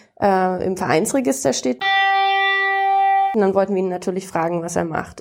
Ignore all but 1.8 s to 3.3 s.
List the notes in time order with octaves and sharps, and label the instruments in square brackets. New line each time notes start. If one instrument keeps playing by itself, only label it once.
[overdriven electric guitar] G4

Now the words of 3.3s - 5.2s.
Und dann wollten wir ihn natürlich fragen, was er macht.